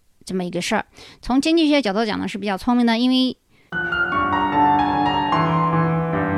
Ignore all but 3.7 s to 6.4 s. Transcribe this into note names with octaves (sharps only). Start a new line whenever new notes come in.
F3 F#6
F6
G2 C#6
A#5
D3 A5
G#5
D3
A#5
E3 C6
E3
G2